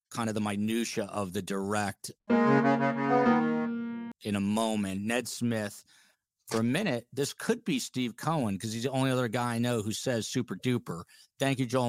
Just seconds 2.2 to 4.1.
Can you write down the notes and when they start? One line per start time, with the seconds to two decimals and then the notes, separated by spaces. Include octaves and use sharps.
2.30 G#3 A#3
2.46 C#3
2.62 C#3
2.79 C#3
2.94 C#3
3.09 B3
3.25 D#3 A#3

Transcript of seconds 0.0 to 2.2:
kind of the minutia of the direct